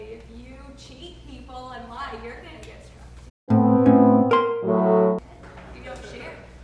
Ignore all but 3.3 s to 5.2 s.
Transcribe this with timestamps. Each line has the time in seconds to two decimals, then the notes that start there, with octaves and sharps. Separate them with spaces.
3.50 A2 B3 C4
3.86 A2 C#4
4.31 A#4 C6
4.64 A2 F#3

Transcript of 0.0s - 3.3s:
If you cheat people and lie, you're going to get struck